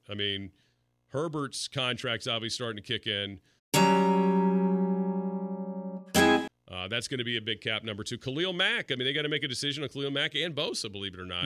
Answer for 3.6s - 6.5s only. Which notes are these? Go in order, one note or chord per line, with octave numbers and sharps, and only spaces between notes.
F#3 G3 C#4 A#5
G#3 C4 E4 G#4 G#5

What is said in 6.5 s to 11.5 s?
Uh, that's going to be a big cap number two. Khalil Mack. I mean, they got to make a decision on Khalil Mack and Bosa, believe it or not.